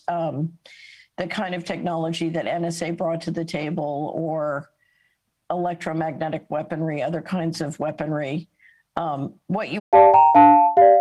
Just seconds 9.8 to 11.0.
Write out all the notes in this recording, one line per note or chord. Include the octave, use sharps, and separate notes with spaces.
G4 D5 F5 A5
G5 A#5
D4 F5 A5
G4 D5 F5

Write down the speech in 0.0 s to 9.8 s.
um, the kind of technology that NSA brought to the table or electromagnetic weaponry, other kinds of weaponry, um, what you